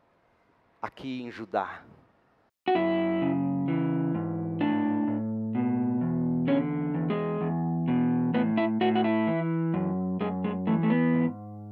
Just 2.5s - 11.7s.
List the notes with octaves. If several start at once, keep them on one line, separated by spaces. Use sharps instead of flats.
F#4
F#2 E4
C#3
E3
G#2
A2 D4
A2
B2
E2
D3 C#4
E2
G#3
E2
B2
A2 B3
E4
A2 F#4
F#4
E4
E3
F#2
F#2 G#3
G#3
E3 A3
A3
B3
G#2